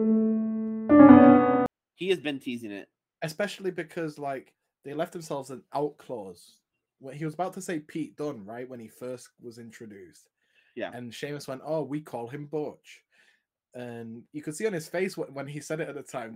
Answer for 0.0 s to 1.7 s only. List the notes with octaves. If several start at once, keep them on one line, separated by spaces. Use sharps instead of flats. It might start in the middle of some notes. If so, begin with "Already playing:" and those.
Already playing: A3
D4
C#4
B3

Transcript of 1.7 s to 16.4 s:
He has been teasing it. Especially because like they left themselves an out clause. When he was about to say Pete Dunne, right? When he first was introduced. Yeah. And Sheamus went, Oh, we call him Butch. And you could see on his face when, when he said it at the time